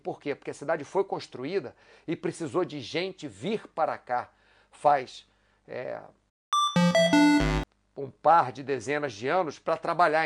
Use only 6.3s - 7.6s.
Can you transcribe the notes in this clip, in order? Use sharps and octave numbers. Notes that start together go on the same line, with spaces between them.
D6
F3
E5
D4
G#1